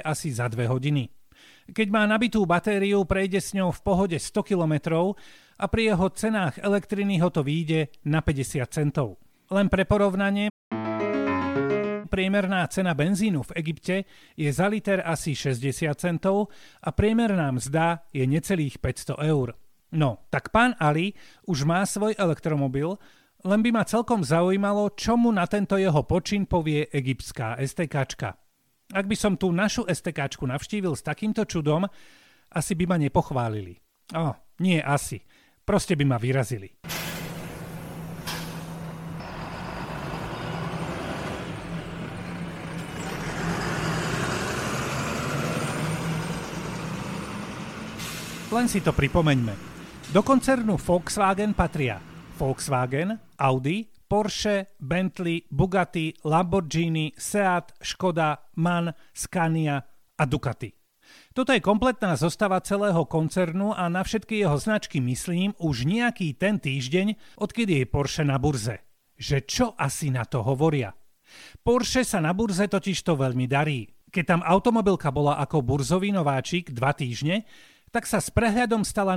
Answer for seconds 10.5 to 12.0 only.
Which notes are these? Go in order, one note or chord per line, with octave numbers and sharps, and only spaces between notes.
A2
E4
G#3
C#4
F#2
C#4
C#3
G#3
G#3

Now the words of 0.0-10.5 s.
asi za 2 hodiny. Keď má nabitú batériu, prejde s ňou v pohode 100 km a pri jeho cenách elektriny ho to vyjde na 50 centov. Len pre porovnanie,